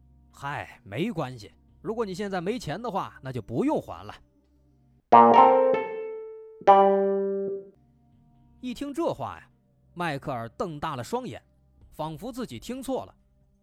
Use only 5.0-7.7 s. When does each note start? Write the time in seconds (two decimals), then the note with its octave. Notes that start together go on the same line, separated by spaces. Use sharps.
5.12 A#2 A#3
5.34 C4 A4 A#4
5.74 A4
6.67 G3 D5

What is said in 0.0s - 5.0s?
：“嗨，没关系，如果你现在没钱的话，那就不用还了。”